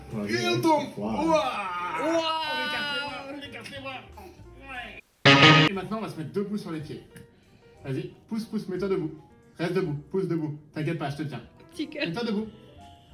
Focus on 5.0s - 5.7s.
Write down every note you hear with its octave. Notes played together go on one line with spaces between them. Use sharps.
C#3
D#3